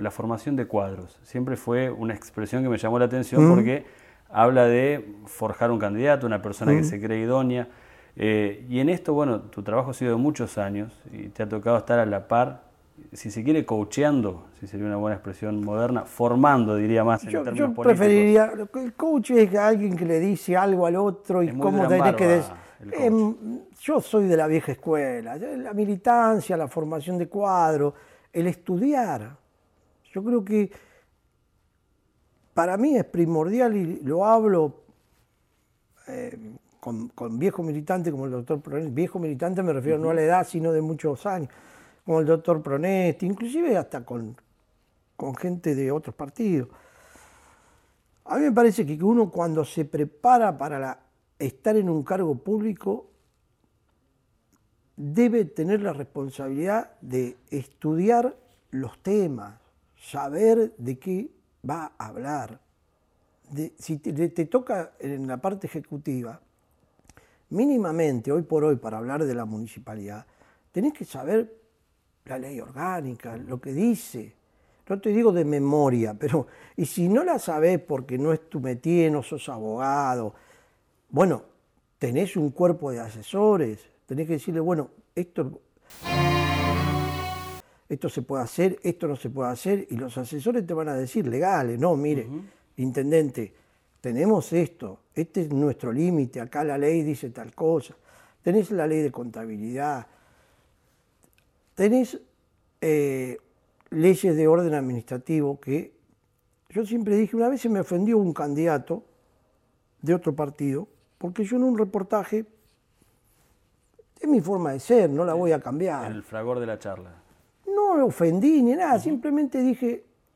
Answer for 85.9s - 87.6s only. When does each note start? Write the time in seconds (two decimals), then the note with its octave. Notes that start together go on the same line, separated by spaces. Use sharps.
86.05 F2 D3 F4
86.75 F#4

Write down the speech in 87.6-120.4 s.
esto se puede hacer, esto no se puede hacer, y los asesores te van a decir, legales, no, mire, intendente, tenemos esto, este es nuestro límite, acá la ley dice tal cosa, tenés la ley de contabilidad, tenés eh, leyes de orden administrativo que yo siempre dije, una vez se me ofendió un candidato de otro partido, porque yo en un reportaje, es mi forma de ser, no la voy a cambiar. El fragor de la charla. No me ofendí ni nada, simplemente dije,